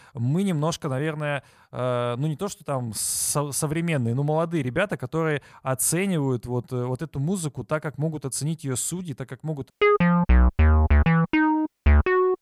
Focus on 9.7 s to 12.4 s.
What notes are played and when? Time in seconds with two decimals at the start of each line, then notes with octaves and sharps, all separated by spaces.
9.81 G#4
10.00 F3
10.29 B1
10.59 D#2
10.90 D2
11.06 E3
11.33 D#4
11.86 D2
12.06 F#4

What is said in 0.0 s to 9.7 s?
Мы немножко, наверное, э, ну, не то, что там со- современные, но молодые ребята, которые оценивают вот, э, вот эту музыку так, как могут оценить ее судьи, так, как могут